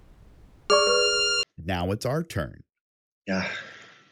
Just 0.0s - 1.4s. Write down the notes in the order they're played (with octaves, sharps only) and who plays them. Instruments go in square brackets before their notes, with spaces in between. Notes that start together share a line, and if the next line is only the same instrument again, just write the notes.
[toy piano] G#4 D5 C#6 [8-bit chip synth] F6
[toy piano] B4